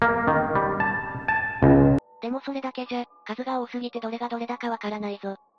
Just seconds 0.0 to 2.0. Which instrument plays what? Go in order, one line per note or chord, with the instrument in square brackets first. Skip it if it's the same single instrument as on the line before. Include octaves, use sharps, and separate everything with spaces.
[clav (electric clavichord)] A#3
D#3
G3
A5
A5
C#2